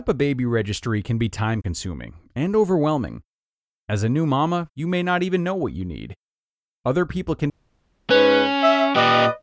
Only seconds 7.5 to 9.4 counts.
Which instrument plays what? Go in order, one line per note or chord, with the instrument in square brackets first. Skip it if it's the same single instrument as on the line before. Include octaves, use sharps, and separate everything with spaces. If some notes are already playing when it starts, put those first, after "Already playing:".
[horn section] G#2 B4 [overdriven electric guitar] C#4
[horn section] E5
[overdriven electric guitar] A#2 G4 [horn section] B4 D5 D#5